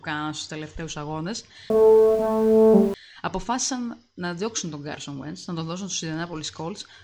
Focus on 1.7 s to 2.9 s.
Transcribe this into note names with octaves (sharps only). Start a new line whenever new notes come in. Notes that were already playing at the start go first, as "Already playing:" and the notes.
Already playing: A3
A3
G3